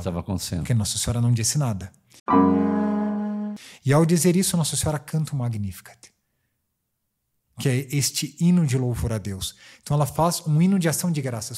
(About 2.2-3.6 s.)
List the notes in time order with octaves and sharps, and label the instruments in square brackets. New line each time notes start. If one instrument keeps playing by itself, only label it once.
[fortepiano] F#2 B5 D6 [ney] G#3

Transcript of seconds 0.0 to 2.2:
Estava acontecendo. Porque Nossa Senhora não disse nada.